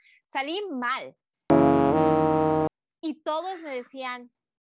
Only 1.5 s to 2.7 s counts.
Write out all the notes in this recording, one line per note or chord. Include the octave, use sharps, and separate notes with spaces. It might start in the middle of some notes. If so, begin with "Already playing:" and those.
Already playing: F#2 C#3 E3 A#3 E4
D#3